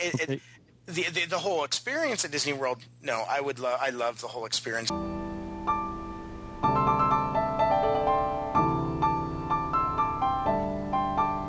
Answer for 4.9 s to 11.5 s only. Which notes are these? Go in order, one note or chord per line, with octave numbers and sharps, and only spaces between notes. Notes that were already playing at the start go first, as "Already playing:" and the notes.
Already playing: E2 E3 G3 A5 D6
A5 D6
D2 C3 G3 A5 D6
C6 E6
A5 D6
C6 E6
A5 D6
E5 A5
E5 A5
D5 G5
A4 D5
D5 G5
G5 C6
D2 C3 E3 A5 D6
A5 D6
A5 D6
C6 E6
A5 D6
G5 C6
D2 D3 G3 E5 A5
G5 C6
A5 D6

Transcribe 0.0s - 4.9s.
it, Okay. it the, the the whole experience at Disney World. No, I would love. I love the whole experience